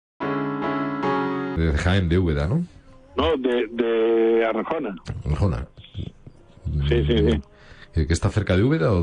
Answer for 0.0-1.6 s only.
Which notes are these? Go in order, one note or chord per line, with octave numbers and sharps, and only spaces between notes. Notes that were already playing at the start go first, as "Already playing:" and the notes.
D3 G#3 C#4 E4
D3 G#3 C#4 E4
C#3 F#3 C#4 G#4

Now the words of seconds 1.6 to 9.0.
de Jaén, de Úbeda, ¿no? No, de, de Arjona. Arjona. Sí, sí, sí. ¿Que está cerca de Úbeda o